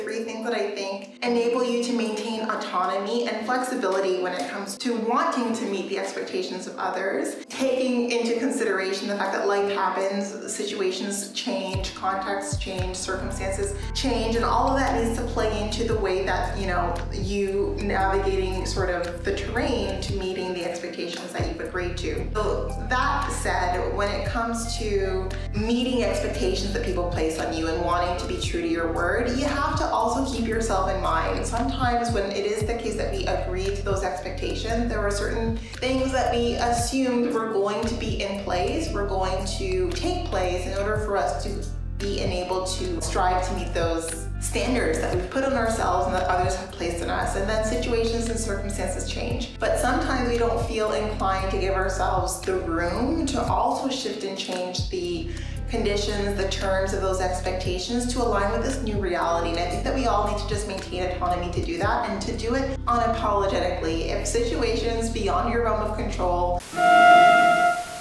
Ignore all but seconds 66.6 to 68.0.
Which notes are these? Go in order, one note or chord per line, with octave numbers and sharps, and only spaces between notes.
E5 F5